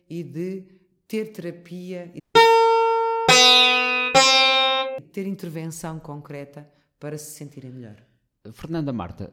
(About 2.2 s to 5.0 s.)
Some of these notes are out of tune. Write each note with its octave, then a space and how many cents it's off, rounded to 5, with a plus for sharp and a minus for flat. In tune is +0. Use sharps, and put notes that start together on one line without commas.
A#4 -40
B3 +25
C4 +20